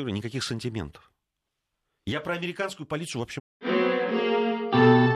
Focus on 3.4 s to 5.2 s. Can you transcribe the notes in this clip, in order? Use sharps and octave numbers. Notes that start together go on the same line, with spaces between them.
F#3 B3 C4
A#3 G#4
B2 G4 A4 A5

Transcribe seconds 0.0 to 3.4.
говорю, никаких сантиментов. Я про американскую полицию вообще